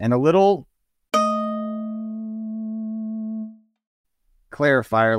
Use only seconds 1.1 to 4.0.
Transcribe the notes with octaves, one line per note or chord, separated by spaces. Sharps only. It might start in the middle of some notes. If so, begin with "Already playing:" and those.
A3 D#5